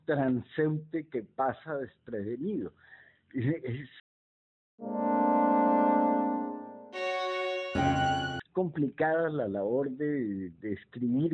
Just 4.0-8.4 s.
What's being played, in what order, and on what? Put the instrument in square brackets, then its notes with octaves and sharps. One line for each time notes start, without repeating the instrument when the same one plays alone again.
[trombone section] A2 G#3 A#3 C4 D4
[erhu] F#4 [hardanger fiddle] C#5
[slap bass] F2 C#3 [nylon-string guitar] C#4 D#5 G5 [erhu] F#6